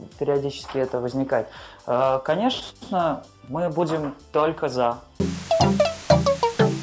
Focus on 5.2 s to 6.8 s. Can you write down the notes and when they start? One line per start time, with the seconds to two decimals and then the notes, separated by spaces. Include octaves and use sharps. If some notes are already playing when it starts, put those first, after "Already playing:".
Already playing: F2 C#3 G3
5.51 E5
5.60 F2 C#3 G3 F5
5.80 D5
5.85 E5
6.10 E2 C#3 E3 G3 D5
6.26 C#5
6.43 A#4
6.59 C#3 E3 G3 A4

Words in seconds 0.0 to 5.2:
периодически это возникает. Э, конечно, мы будем только за,